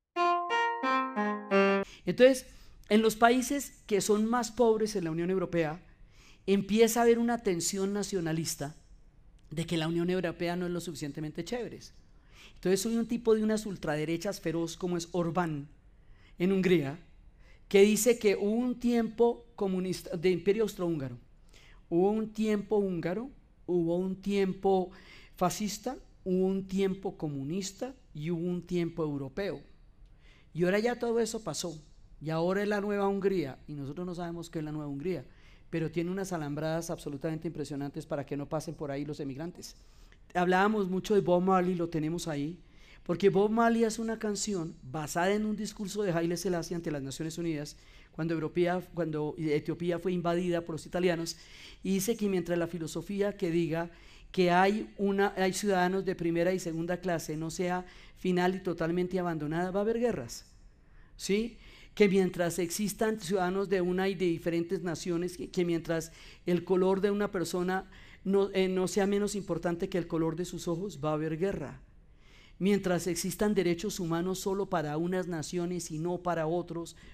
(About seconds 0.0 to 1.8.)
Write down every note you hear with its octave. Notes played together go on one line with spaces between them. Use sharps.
F4
A#4
C4
G#3
G3